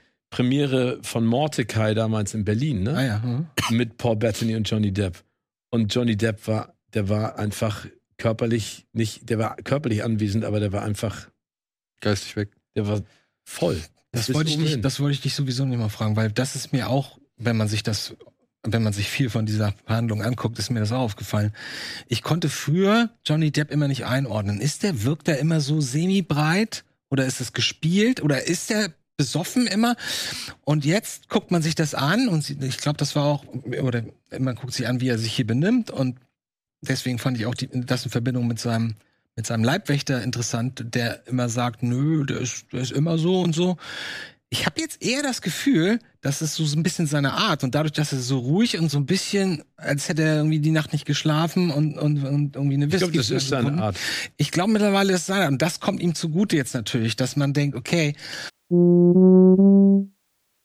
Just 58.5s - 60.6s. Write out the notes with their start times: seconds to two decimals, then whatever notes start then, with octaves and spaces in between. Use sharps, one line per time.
58.71 F3
59.15 F#3
59.58 G3